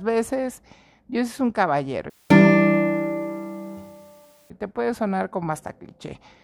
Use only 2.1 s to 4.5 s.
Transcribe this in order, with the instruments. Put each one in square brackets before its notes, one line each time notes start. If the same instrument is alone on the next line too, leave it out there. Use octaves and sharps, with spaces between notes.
[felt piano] E3 G3 [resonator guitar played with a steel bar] D4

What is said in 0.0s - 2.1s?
veces. Dios es un caballero